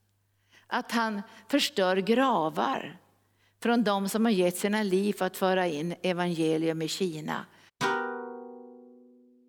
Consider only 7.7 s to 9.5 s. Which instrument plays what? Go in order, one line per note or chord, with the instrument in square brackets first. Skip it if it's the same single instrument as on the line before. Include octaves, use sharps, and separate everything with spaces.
[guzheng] B3 F#4 G4 A#4 B4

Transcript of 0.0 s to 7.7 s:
Att han förstör gravar från de som har gett sina liv för att föra in evangelium i Kina.